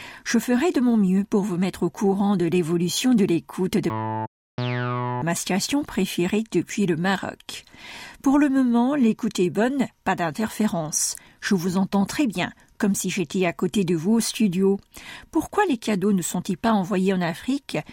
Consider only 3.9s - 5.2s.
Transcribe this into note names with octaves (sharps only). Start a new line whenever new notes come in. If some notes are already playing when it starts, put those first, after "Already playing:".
Already playing: A2
B2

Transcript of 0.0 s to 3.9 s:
Je ferai de mon mieux pour vous mettre au courant de l'évolution de l'écoute de